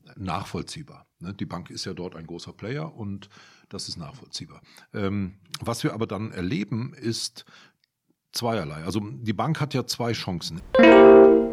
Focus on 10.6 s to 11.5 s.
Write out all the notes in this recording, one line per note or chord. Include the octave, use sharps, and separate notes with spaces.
A#3 E4 G4 A#4 C5